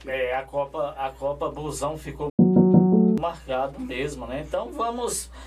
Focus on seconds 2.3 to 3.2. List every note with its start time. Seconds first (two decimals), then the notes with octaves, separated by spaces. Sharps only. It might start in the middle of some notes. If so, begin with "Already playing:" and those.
2.39 F#3
2.56 F#3
2.74 F#3
2.92 A3